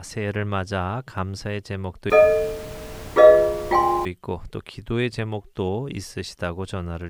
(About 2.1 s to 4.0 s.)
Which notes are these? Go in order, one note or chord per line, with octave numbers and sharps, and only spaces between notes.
A4 D#5
F4 G#4 B4 D#5 F5
F4 G5 G#5 C6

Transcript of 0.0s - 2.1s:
새해를 맞아 감사의 제목도